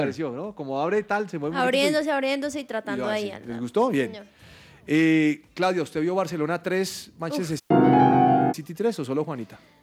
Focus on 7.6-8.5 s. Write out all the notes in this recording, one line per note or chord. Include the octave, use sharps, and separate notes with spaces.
C#2 C3 D#3 F#3 F5
F#5
G#5
G5
F#5
F5